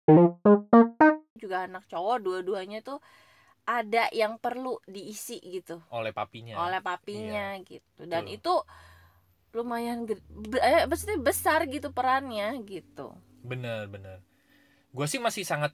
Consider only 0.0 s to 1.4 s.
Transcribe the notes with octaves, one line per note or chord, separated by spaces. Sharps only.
D#3
F3
G#3
A#3
D#4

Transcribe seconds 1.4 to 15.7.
juga anak cowok. Dua-duanya tuh ada yang perlu diisi gitu oleh papinya oleh papinya gitu dan Betul. itu lumayan eh, maksudnya besar gitu perannya gitu Bener bener. Gue sih masih sangat